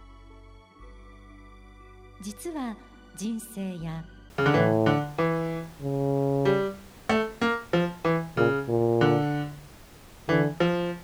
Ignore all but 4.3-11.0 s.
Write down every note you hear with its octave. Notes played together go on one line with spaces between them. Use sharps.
C#3
D3
A2 E3
D3
E3
C#3
G3
A3
A#3
F3
E3
A#2 C#3
A#2
D3
D3 E3
F3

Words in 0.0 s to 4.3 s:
実は人生や